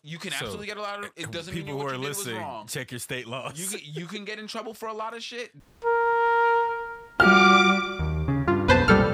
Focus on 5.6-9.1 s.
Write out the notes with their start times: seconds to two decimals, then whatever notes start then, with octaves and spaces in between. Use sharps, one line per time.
5.85 A#4
7.20 G3 F4 F#4 F#5 D6 F6
7.99 D#2
8.28 C#3
8.48 G2 F4
8.68 B1 F2 B3 B4 C5 A5
8.88 B1 F2 A#2 G3 A4 F6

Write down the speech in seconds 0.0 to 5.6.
You can So, absolutely get a lot of. It doesn't people mean who are listening, wrong. check your state laws. You can, you can get in trouble for a lot of shit.